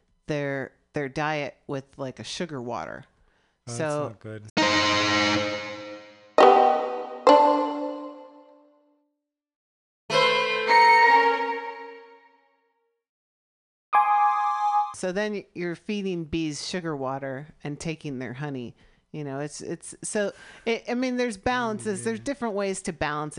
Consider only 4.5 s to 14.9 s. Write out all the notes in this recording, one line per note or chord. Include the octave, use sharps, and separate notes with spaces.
D#4 C5
B3 G4 D#5
D4 C5
A3 B4 C5
A#5 C#7
C#4 A#4
G#5 C6 D6 D#6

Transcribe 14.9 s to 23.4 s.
so then you're feeding bees sugar water and taking their honey. You know, it's it's so. It, I mean, there's balances. There's different ways to balance.